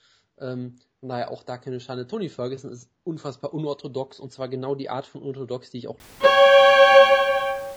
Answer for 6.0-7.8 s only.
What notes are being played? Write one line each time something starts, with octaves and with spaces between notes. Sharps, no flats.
C#5 G5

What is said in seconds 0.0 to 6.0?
Ähm, von daher auch da keine Schande. Tony Ferguson ist unfassbar unorthodox und zwar genau die Art von unorthodox, die ich auch